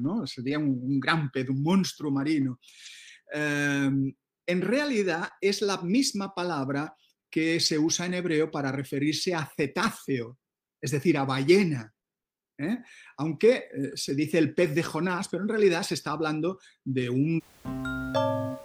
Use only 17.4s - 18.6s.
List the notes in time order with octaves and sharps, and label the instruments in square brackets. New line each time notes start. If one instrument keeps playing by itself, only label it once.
[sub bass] G1 [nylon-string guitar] C3 C4
[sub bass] B1 [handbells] F6
[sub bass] A2 [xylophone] C#5 A5 [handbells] D#5 D6